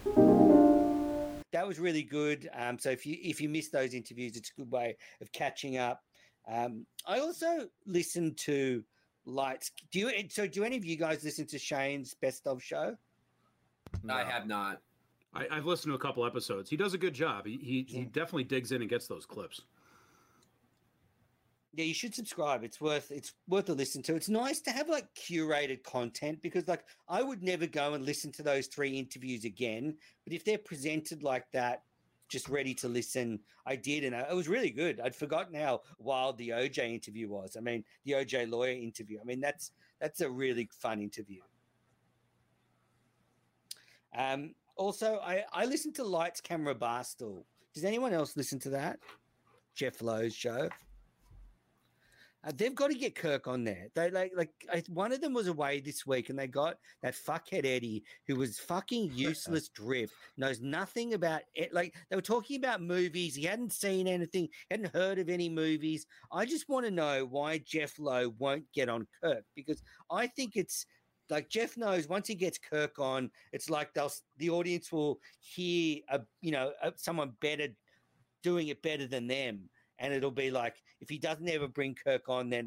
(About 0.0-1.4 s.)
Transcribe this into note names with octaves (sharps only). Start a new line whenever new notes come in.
G#4
C3 G3 A#3 D#4 G4
F4 G#4
D#4 G4
D4 F4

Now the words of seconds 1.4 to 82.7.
that was really good. Um, so if you if you miss those interviews, it's a good way of catching up. Um, I also listened to Lights. Do you? So do any of you guys listen to Shane's Best of show? No. I have not. I, I've listened to a couple episodes. He does a good job. He he, he definitely digs in and gets those clips. Yeah, you should subscribe. It's worth it's worth a listen to. It's nice to have like curated content because like I would never go and listen to those three interviews again. But if they're presented like that, just ready to listen. I did, and it was really good. I'd forgotten how wild the OJ interview was. I mean, the OJ lawyer interview. I mean, that's that's a really fun interview. Um, also, I I listened to Lights Camera Barstool. Does anyone else listen to that? Jeff Lowe's show. Uh, they've got to get Kirk on there. They like like I, one of them was away this week, and they got that fuckhead Eddie who was fucking useless. drip knows nothing about it. Like they were talking about movies, he hadn't seen anything, hadn't heard of any movies. I just want to know why Jeff Lowe won't get on Kirk because I think it's like Jeff knows once he gets Kirk on, it's like they'll the audience will hear a you know a, someone better doing it better than them and it'll be like if he doesn't ever bring Kirk on, then